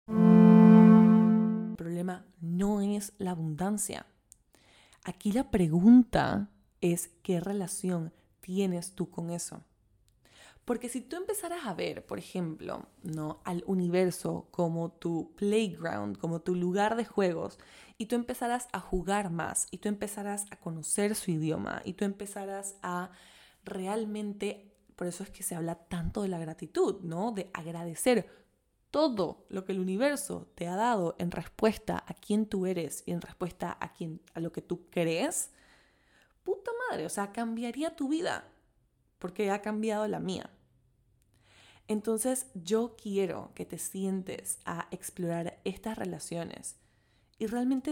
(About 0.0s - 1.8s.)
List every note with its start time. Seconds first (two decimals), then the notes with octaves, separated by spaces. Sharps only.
0.12 F3 A3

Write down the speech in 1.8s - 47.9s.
problema no es la abundancia. Aquí la pregunta es qué relación tienes tú con eso. Porque si tú empezaras a ver, por ejemplo, ¿no? al universo como tu playground, como tu lugar de juegos, y tú empezaras a jugar más, y tú empezaras a conocer su idioma, y tú empezaras a realmente, por eso es que se habla tanto de la gratitud, ¿no? De agradecer todo lo que el universo te ha dado en respuesta a quién tú eres y en respuesta a, quién, a lo que tú crees, puta madre, o sea, cambiaría tu vida, porque ha cambiado la mía. Entonces yo quiero que te sientes a explorar estas relaciones y realmente